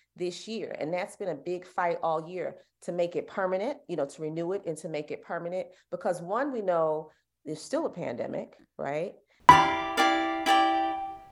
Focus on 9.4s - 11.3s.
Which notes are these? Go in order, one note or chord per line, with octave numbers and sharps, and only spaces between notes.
E4 G4 D5 F5 B5
E4 G4 D5 F5
E4 G4 D5 G5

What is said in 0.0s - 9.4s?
this year. And that's been a big fight all year to make it permanent, you know, to renew it and to make it permanent. Because one, we know there's still a pandemic, right?